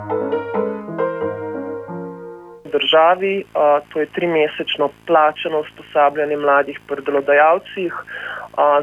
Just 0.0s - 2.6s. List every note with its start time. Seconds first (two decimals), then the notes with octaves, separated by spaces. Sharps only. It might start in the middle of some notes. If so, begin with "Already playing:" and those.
Already playing: G#2
0.10 A4 B4
0.21 C#4
0.32 A#4
0.54 G#3 A4 B4
0.88 E3
0.98 A#4 C5
1.21 G#2 A#4 C5
1.54 C#4
1.88 F3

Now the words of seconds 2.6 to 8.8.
v državi, uh, to je tri mesečno plačeno usposabljanje mladih pri delodajalcih, uh,